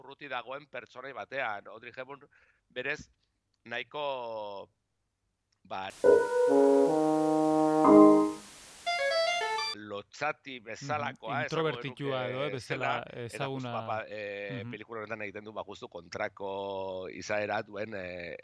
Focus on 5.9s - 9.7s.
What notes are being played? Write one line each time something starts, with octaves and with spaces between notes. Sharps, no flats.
A#4 B4
C#3
D#3
G#3 D#4 C6
F5
C#5
E5
F5
A4
D6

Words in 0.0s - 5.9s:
urruti dagoen pertsonai batean. Audrey Hepburn berez nahiko ba,